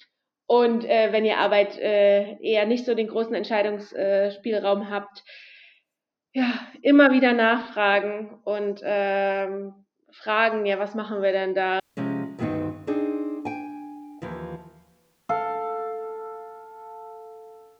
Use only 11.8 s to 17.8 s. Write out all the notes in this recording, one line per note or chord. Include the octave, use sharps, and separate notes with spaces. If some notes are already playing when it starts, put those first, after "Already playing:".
C3 F3 G#3 C#4
D2 G2 D#3 B3 C4 D#4
C4 D4 D#4 G#4
G5 G#5
D#2 E3 F3
A4 F5